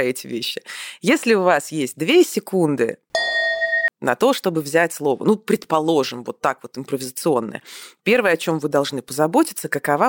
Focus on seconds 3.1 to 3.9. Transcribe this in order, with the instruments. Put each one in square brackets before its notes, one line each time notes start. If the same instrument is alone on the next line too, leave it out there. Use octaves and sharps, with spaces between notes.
[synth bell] E5 [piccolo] A#6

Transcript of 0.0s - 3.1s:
эти вещи. Если у вас есть две секунды